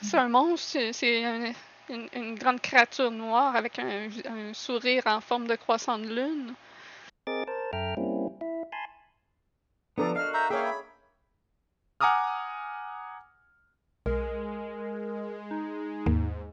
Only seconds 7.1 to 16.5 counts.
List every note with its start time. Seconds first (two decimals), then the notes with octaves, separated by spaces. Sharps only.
7.27 C4 G#4 A#4 D#5 D6 A6
7.48 A#4 C5 A5
7.73 F#2 A4 E5 G5 A#5 F6
7.97 G3 A#3 C4 C#4 E4
8.41 E4 E5
8.72 G#5 A5 B5 C6
9.98 F3 B3 D4 A4 D5 A#5
10.16 F#4 A#4 D#5 F5 F6
10.34 E5 A#5 G6
10.50 A#3 G#4 C#5 E5 F5 G5
10.64 B5
12.01 F#5 G#5 A#5 D6 D#6 F6
14.06 B1 G#3 A#4
15.51 D#4
16.06 D#2 G#2 A#3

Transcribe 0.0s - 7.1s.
un monstre, c'est- c'est un- une, une grande créature noire avec un, un sourire en forme de croissant de lune.